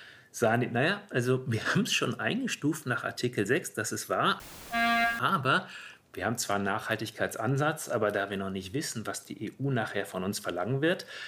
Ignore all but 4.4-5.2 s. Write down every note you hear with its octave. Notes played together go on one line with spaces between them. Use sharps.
A#3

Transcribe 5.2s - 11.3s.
aber wir haben zwar einen Nachhaltigkeitsansatz, aber da wir noch nicht wissen, was die EU nachher von uns verlangen wird,